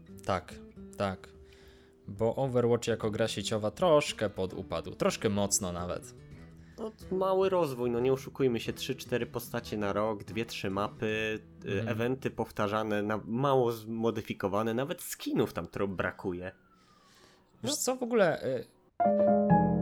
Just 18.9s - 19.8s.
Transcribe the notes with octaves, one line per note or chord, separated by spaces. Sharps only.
F5
G#3 D5
D5
G#3 F5
F1 G#5